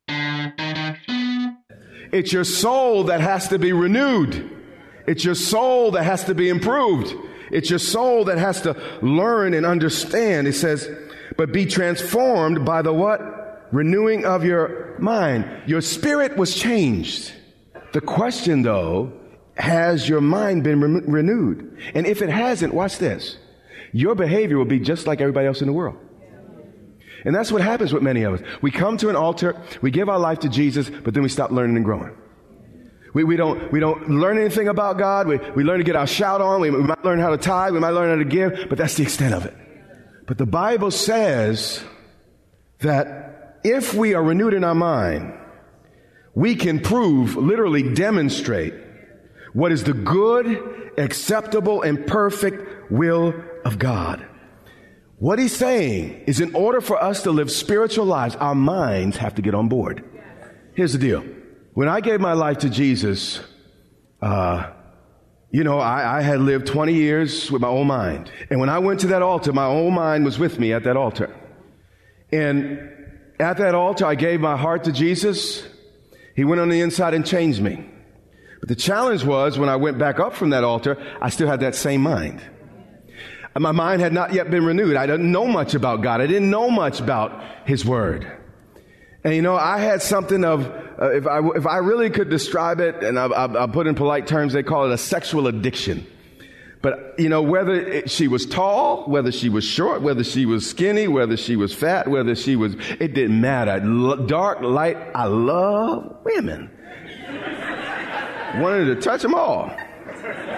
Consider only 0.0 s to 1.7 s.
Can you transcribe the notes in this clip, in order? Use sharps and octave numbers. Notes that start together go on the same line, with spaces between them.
D3
D#3
D#3
B3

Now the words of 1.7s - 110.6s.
It's your soul that has to be renewed. It's your soul that has to be improved. It's your soul that has to learn and understand. It says, but be transformed by the what? Renewing of your mind. Your spirit was changed. The question though, has your mind been re- renewed? And if it hasn't, watch this. Your behavior will be just like everybody else in the world. And that's what happens with many of us. We come to an altar, we give our life to Jesus, but then we stop learning and growing. We, we don't, we don't learn anything about God. We, we learn to get our shout on. We, we might learn how to tithe. We might learn how to give, but that's the extent of it. But the Bible says that if we are renewed in our mind, we can prove, literally demonstrate what is the good, acceptable, and perfect will of God. What he's saying is in order for us to live spiritual lives, our minds have to get on board. Here's the deal. When I gave my life to Jesus, uh, you know, I, I had lived 20 years with my own mind. And when I went to that altar, my own mind was with me at that altar. And at that altar, I gave my heart to Jesus. He went on the inside and changed me. But the challenge was when I went back up from that altar, I still had that same mind. My mind had not yet been renewed. I didn't know much about God. I didn't know much about His Word. And you know, I had something of, uh, if I, if I really could describe it, and I, I, I put in polite terms, they call it a sexual addiction. But, you know, whether it, she was tall, whether she was short, whether she was skinny, whether she was fat, whether she was, it didn't matter. L- dark, light, I love women. Wanted to touch them all.